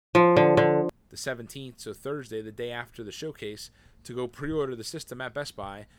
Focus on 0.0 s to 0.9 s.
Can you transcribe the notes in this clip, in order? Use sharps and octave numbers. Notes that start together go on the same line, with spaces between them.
F3
D3
D3